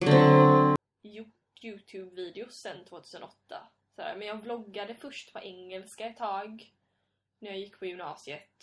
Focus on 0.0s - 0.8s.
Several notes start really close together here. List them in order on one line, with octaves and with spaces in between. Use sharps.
F#3 D3 C4